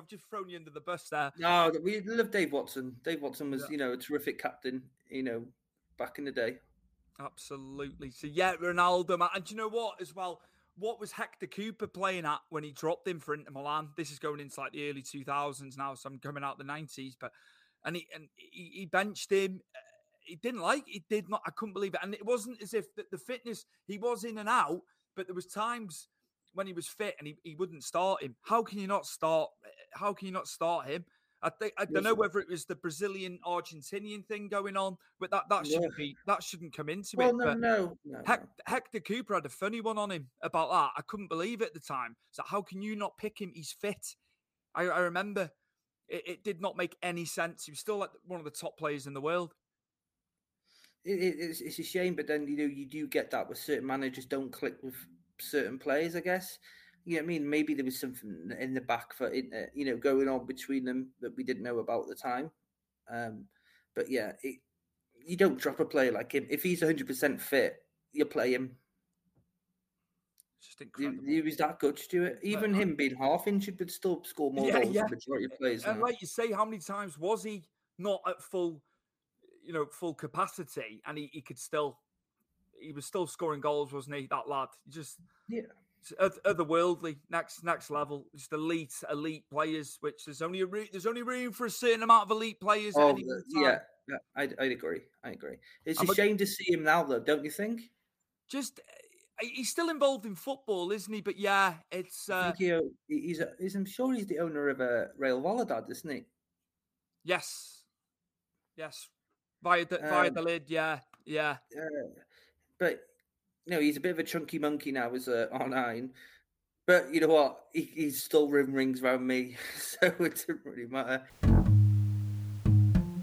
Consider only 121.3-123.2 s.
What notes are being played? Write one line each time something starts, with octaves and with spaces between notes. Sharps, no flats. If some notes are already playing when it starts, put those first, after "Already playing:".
F1 E4
G#2
G#2
F3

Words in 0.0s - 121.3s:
I've just thrown you under the bus there. No, we love Dave Watson. Dave Watson was, yeah. you know, a terrific captain. You know, back in the day. Absolutely. So yeah, Ronaldo. And you know what as well? What was Hector Cúper playing at when he dropped him for Inter Milan? This is going into like the early 2000s now, so I'm coming out the 90s. But and he and he, he benched him. He didn't like. He did not. I couldn't believe it. And it wasn't as if the, the fitness. He was in and out, but there was times when he was fit and he, he wouldn't start him. How can you not start? How can you not start him? I think I don't know whether it was the Brazilian Argentinian thing going on, but that that shouldn't yeah. be that shouldn't come into well, it. No, no, no, Hector, Hector Cúper had a funny one on him about that. I couldn't believe it at the time. So how can you not pick him? He's fit. I, I remember it, it, did not make any sense. He was still like one of the top players in the world. It, it's, it's a shame, but then you know you do get that with certain managers don't click with certain players. I guess you know, what I mean, maybe there was something in the back for it, uh, you know, going on between them that we didn't know about at the time. Um, but yeah, it, you don't drop a player like him if he's 100 percent fit. You play him. Just incredible. He, he was that good, Stuart. Even but, him being half injured, but still score more yeah, goals yeah. than majority of players. And now. like you say, how many times was he not at full, you know, full capacity, and he, he could still, he was still scoring goals, wasn't he? That lad, just yeah otherworldly, next next level, just elite elite players. Which there's only a re- there's only room for a certain amount of elite players. Oh, yeah, yeah, I'd, I'd agree. I agree. It's I'm a shame to see him now, though, don't you think? Just uh, he's still involved in football, isn't he? But yeah, it's. Uh, he, he's, a, he's. I'm sure he's the owner of a Real Valladolid, isn't he? Yes. Yes. Via the um, via the lid, yeah, yeah. Uh, but you know, he's a bit of a chunky monkey now as a R9. But you know what? He, he's still rim rings around me, so it doesn't really matter.